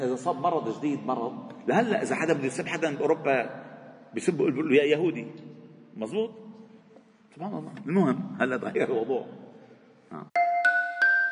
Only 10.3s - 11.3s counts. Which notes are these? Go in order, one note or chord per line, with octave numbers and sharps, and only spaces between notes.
F5
F#6
G6